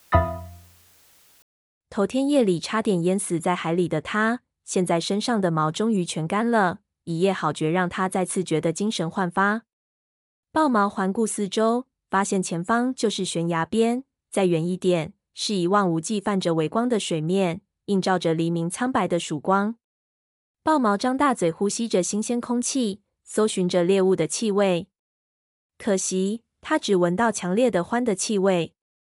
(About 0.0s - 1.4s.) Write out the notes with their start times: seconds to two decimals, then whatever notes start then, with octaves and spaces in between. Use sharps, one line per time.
0.12 F2 E5 F5 B5 D#6 A6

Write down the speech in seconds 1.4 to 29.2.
头天夜里差点淹死在海里的他，现在身上的毛终于全干了。一夜好觉让他再次觉得精神焕发。豹毛环顾四周，发现前方就是悬崖边，再远一点是一望无际、泛着微光的水面，映照着黎明苍白的曙光。豹毛张大嘴呼吸着新鲜空气，搜寻着猎物的气味。可惜，他只闻到强烈的獾的气味。